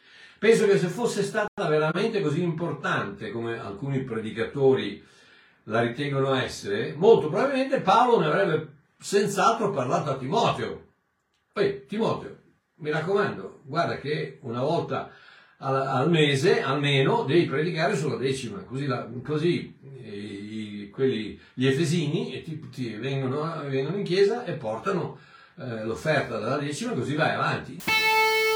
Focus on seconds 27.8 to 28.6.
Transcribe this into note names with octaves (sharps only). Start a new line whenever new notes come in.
A4